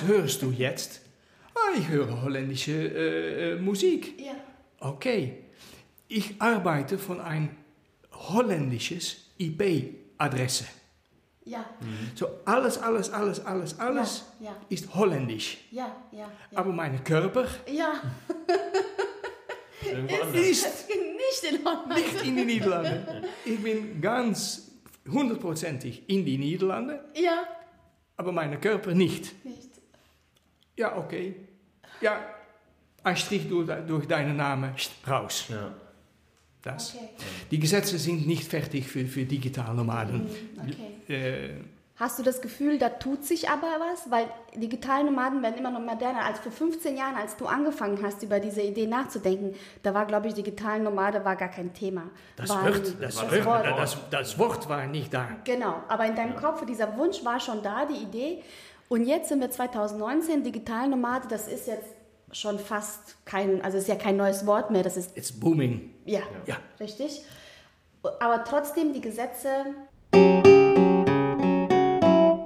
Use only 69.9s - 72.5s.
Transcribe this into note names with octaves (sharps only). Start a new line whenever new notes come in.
F#3 C#4 G4
C#3 G4
F#3 C#4
C#3
F#3 C#4
C#3 F#4
F#3 C#4 E4